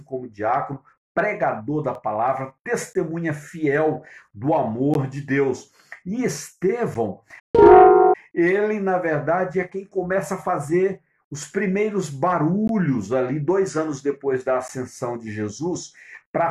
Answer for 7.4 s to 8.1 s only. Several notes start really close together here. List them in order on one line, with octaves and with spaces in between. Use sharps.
A#4 G#4 F4 F#4